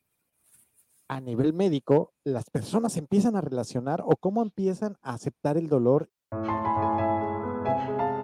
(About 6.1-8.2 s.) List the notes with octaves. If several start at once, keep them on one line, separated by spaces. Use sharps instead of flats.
A2
A5 C6
A2
G#5 B5
A2
G#5 B5
A2 E5 G#5
G#3
B3
C3 E5 G#5
G#3
F5 A5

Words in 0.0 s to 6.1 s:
a nivel médico las personas empiezan a relacionar o cómo empiezan a aceptar el dolor